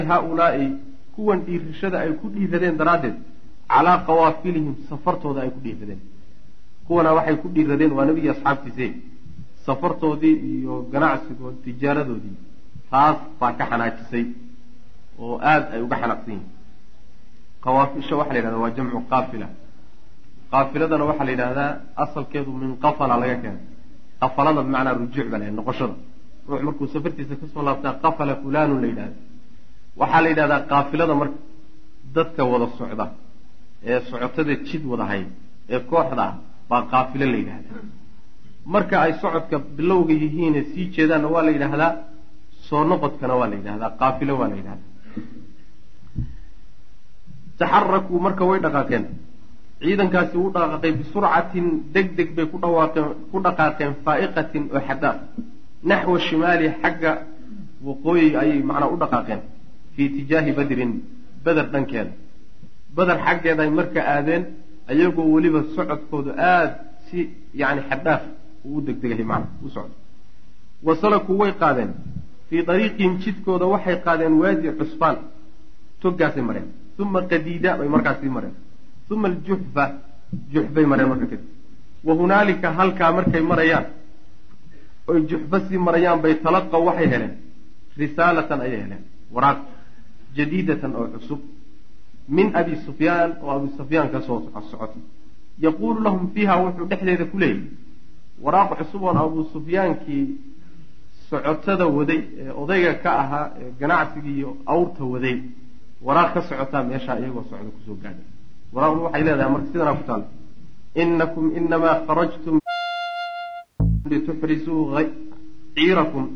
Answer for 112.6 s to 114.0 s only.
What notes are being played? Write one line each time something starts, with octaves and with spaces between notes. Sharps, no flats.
F5
A1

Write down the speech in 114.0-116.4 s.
lituxrisuu ciirakum